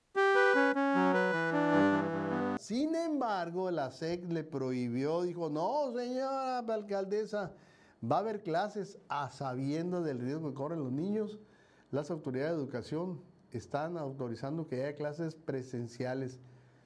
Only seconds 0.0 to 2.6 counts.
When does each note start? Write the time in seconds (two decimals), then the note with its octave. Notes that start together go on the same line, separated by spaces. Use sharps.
0.16 G4
0.35 B4
0.55 C#4
0.75 C#4
0.95 F#3
1.14 B4
1.33 E3
1.53 D4
1.72 G2
1.92 E3
2.11 G2
2.31 B3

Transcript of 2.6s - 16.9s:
Sin embargo, la SEC le prohibió, dijo, no, señora alcaldesa, va a haber clases a sabiendo del riesgo que corren los niños. Las autoridades de educación están autorizando que haya clases presenciales.